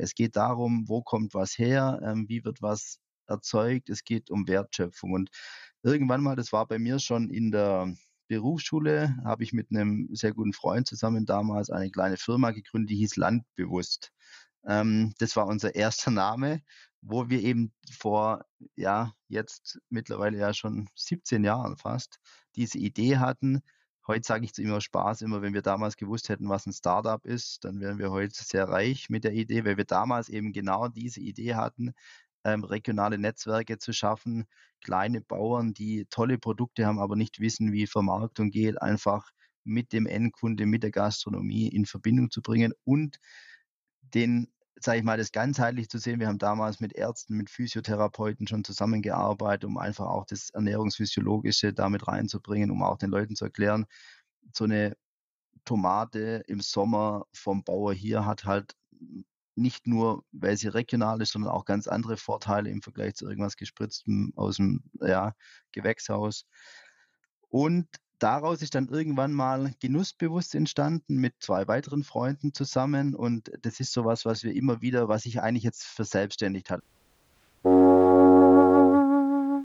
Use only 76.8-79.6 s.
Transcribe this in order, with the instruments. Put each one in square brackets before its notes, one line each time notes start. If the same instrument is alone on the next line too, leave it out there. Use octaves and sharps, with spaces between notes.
[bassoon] F#2 [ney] C#4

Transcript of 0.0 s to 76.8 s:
Es geht darum, wo kommt was her? Ähm, wie wird was erzeugt? Es geht um Wertschöpfung. Und irgendwann mal, das war bei mir schon in der Berufsschule habe ich mit einem sehr guten Freund zusammen damals eine kleine Firma gegründet, die hieß Landbewusst. Ähm, das war unser erster Name, wo wir eben vor, ja, jetzt mittlerweile ja schon 17 Jahren fast, diese Idee hatten. Heute sage ich zu immer Spaß, immer wenn wir damals gewusst hätten, was ein Startup ist, dann wären wir heute sehr reich mit der Idee, weil wir damals eben genau diese Idee hatten, ähm, regionale Netzwerke zu schaffen, kleine Bauern, die tolle Produkte haben, aber nicht wissen, wie Vermarktung geht, einfach mit dem Endkunde, mit der Gastronomie in Verbindung zu bringen und den, sage ich mal, das ganzheitlich zu sehen. Wir haben damals mit Ärzten, mit Physiotherapeuten schon zusammengearbeitet, um einfach auch das Ernährungsphysiologische damit reinzubringen, um auch den Leuten zu erklären, so eine Tomate im Sommer vom Bauer hier hat halt nicht nur, weil sie regional ist, sondern auch ganz andere Vorteile im Vergleich zu irgendwas gespritztem aus dem ja, Gewächshaus. Und daraus ist dann irgendwann mal Genussbewusst entstanden mit zwei weiteren Freunden zusammen. Und das ist sowas, was wir immer wieder, was sich eigentlich jetzt verselbstständigt hat.